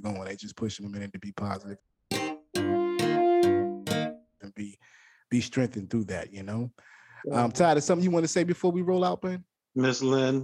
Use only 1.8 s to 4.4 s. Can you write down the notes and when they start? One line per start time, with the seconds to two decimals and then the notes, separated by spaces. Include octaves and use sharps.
2.11 D#3 C4 G4
2.55 G2 F4
2.99 D#3 A#3
3.43 G2
3.87 D#3 A#3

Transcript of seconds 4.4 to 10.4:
and be be strengthened through that. You know. Um, Todd, is something you want to say before we roll out, Ben? Miss Lynn,